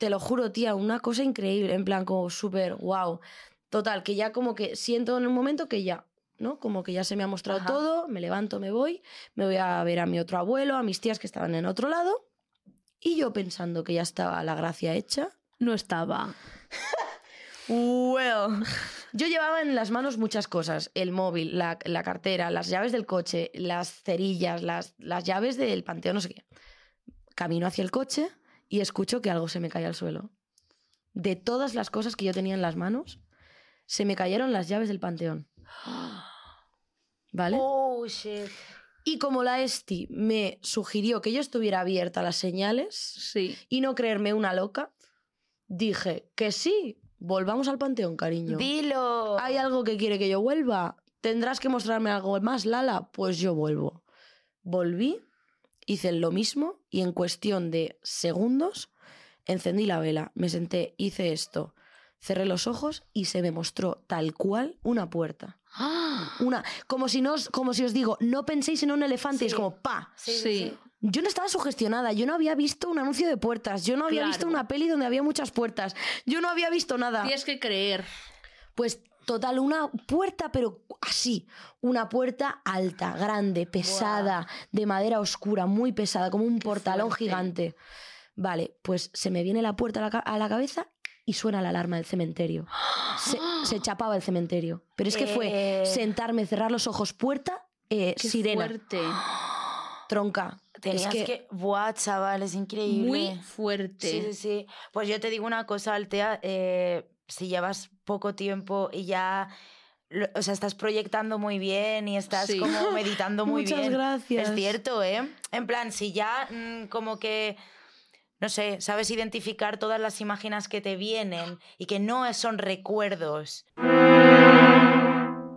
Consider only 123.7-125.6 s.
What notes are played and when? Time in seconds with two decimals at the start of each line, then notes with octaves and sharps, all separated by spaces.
123.82 E3 B3 C4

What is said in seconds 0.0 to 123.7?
te lo juro, tía, una cosa increíble, en plan como súper wow. Total, que ya como que siento en un momento que ya, ¿no? Como que ya se me ha mostrado Ajá. todo, me levanto, me voy, me voy a ver a mi otro abuelo, a mis tías que estaban en otro lado, y yo pensando que ya estaba la gracia hecha. No estaba. Well. Yo llevaba en las manos muchas cosas, el móvil, la, la cartera, las llaves del coche, las cerillas, las, las llaves del panteón, no sé qué. Camino hacia el coche y escucho que algo se me cae al suelo. De todas las cosas que yo tenía en las manos, se me cayeron las llaves del panteón. ¿Vale? Oh, shit. Y como la Esti me sugirió que yo estuviera abierta a las señales Sí. y no creerme una loca, dije que sí, volvamos al panteón, cariño. Dilo. ¿Hay algo que quiere que yo vuelva? ¿Tendrás que mostrarme algo más, Lala? Pues yo vuelvo. Volví, hice lo mismo y en cuestión de segundos encendí la vela, me senté, hice esto, cerré los ojos y se me mostró tal cual una puerta. Una, como si, no, os- como si os digo, no penséis en un elefante, Sí. es como pa. Sí. Yo no estaba sugestionada, yo no había visto un anuncio de puertas, yo no había Claro. visto una peli donde había muchas puertas, yo no había visto nada. Tienes que creer. Pues total, una puerta, pero así. Una puerta alta, grande, pesada, de madera oscura, muy pesada, como un portalón fuerte. gigante. Vale, pues se me viene la puerta a la, a la cabeza y suena la alarma del cementerio. Se, se chapaba el cementerio. Pero es que fue Eh. sentarme, cerrar los ojos, puerta, eh, Qué sirena, fuerte. tronca. Tenías es que... que, Buah, chaval, es increíble. Muy fuerte. Sí, sí, sí. Pues yo te digo una cosa, Altea. eh, si llevas poco tiempo y ya o sea, estás proyectando muy bien y estás Sí. como meditando muy Muchas bien. gracias. Es cierto, ¿eh? En plan, si ya mm, como que, no sé, sabes identificar todas las imágenes que te vienen y que no son recuerdos.